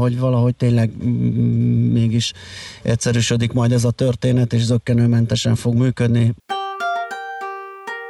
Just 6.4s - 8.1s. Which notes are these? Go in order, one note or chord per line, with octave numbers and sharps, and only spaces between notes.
G4 G5
F5
A#4
G5
G4
A#4